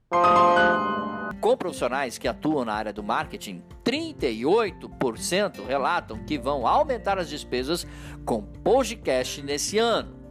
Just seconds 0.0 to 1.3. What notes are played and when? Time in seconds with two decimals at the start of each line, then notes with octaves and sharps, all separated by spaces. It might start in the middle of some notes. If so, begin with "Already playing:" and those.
0.12 F3 C6
0.24 D#6
0.36 C6
0.56 F#6